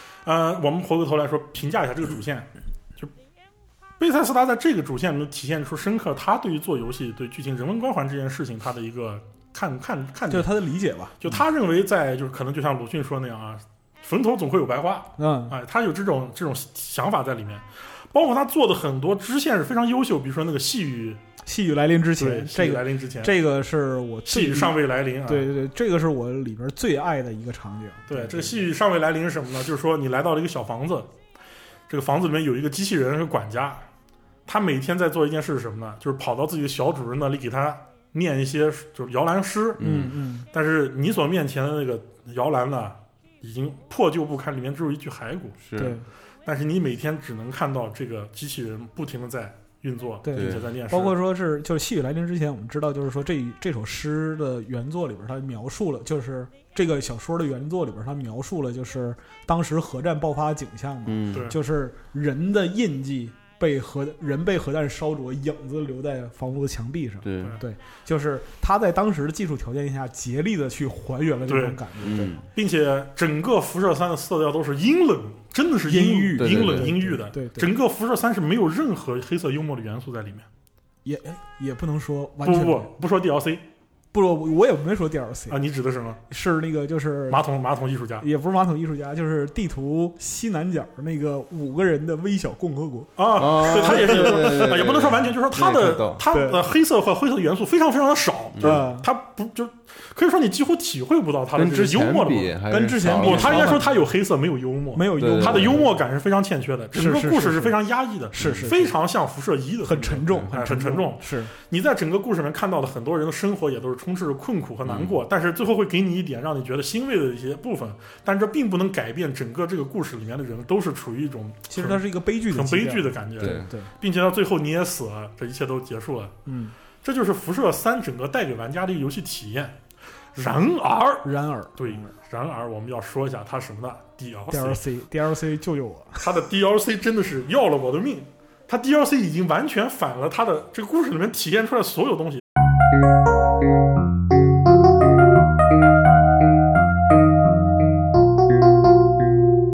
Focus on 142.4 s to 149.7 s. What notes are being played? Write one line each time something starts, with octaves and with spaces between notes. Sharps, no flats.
C#2 F#5
F5
C#3
C#5
C#2 A#4
C#3
F2
C#3 F#4
F2 F4
F#4
C#3 D#5
F5
D#2 F5
D#5
D#3
F5
D#2 F#5
D#3
F2 F5
D#3 D#5
F2
D#3
B1 F4
F#4
B2
F4
B1 F4
B2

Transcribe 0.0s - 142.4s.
呃，我们回过头来说，评价一下这个主线，就贝塞斯达在这个主线能体现出深刻他对于做游戏、对剧情人文关怀这件事情他的一个看看看点。就是他的理解吧。就他认为在就是可能就像鲁迅说那样啊，坟头总会有白花，嗯，哎，他有这种这种想法在里面。包括他做的很多支线是非常优秀，比如说那个细雨，细雨来临之对，前，细雨这个来临之前，这个是我细雨尚未来临啊，对对对，这个是我里边最爱的一个场景。对，这个细雨尚未来临是什么呢？就是说你来到了一个小房子，这个房子里面有一个机器人是管家，他每天在做一件事是什么呢？就是跑到自己的小主人那里给他念一些就是摇篮诗，嗯嗯，但是你所面前的那个摇篮呢，已经破旧不堪，里面只有一具骸骨，对是，但是你每天只能看到这个机器人不停的在运作，对并且在念诗，包括说是就是细雨来临之前，我们知道就是说这这首诗的原作里边，它描述了就是这个小说的原作里边，它描述了就是当时核战爆发景象嘛，嗯，对。就是人的印记被核人被核弹烧灼，影子留在房屋的墙壁上。对，对，就是他在当时的技术条件下，竭力的去还原了这种感觉。嗯，并且整个辐射三的色调都是阴冷，真的是阴郁阴冷阴郁的。对对整个辐射三是没有任何黑色幽默的元素在里面。也哎也不能说完不全不不不说 DLC 不，我也没说 DLC，、啊，你指的是什么？是那个就是马桶马桶艺术家也不是马桶艺术家，就是地图西南角那个五个人的微小共和国。啊，对他也是也不能说完全，就是说他的他对的黑色和灰色的元素非常非常的少，嗯。他不就可以说你几乎体会不到他的幽默的部分。还跟之前比他应该说他有黑色，没有幽默，没有幽默，对对他的幽默感是非常欠缺的，整个故事是非常压抑的，是是非常像辐射一的，很沉重，哎很沉沉重。是。你在整个故事里面看到的很多人的生活也都是充斥着困苦和难嗯。过，但是最后会给你一点让你觉得欣慰的一些部分，但这并不能改变整个这个故事里面的人都是处于一种其实它是一个悲剧很悲剧的感觉，对对，并且到最后你也死了，这一切都结束了。嗯，这就是辐射三整个带给玩家的一个游戏体验。然而，然而对，然而我们要说一下它什么呢？DLC，DLC DLC 救救我，它的 DLC 真的是要了我的命。它 DLC 已经完全反了它的这个故事里面体现出来所有东西。